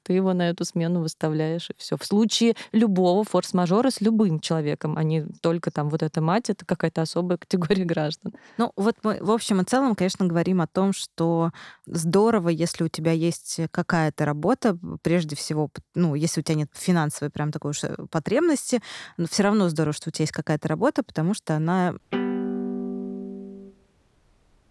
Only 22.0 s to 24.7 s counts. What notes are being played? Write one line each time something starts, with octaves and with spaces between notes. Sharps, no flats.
G3 B3